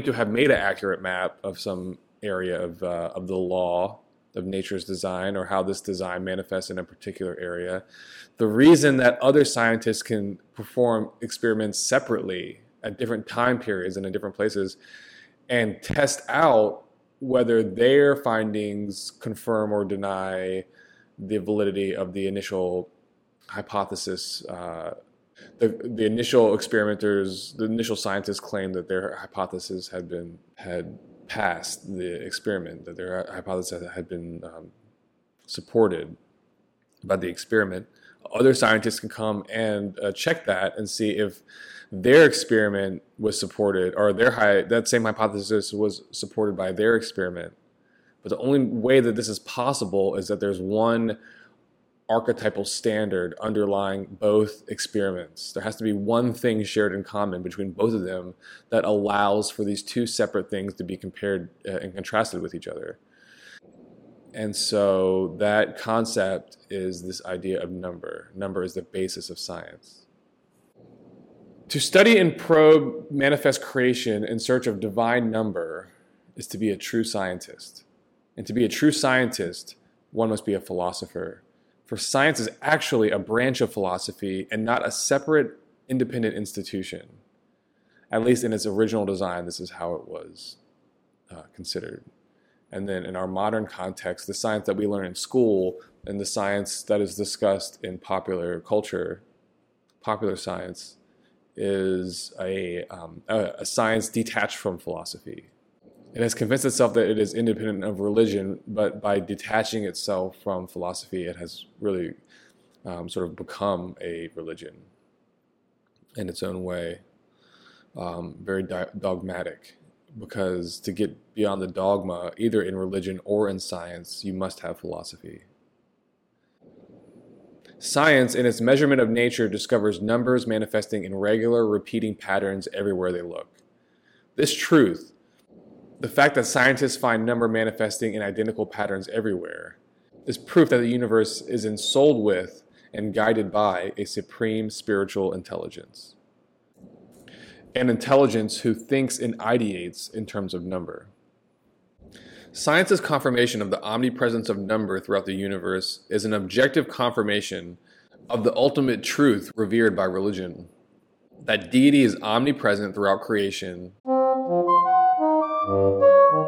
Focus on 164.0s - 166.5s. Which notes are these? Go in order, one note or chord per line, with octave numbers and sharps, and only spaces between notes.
C4
F3
C6
F#5
D#4
D6
G2
C#5
D#3